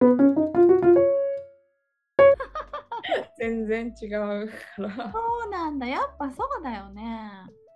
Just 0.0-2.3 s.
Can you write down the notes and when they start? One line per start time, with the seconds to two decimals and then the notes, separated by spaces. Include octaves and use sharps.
0.01 B3
0.19 C#4
0.36 D#4
0.55 F4
0.69 F#4
0.82 F4
0.96 C#5
2.19 C#5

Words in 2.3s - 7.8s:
全然違うから。そうなんだ。やっぱそうだよね。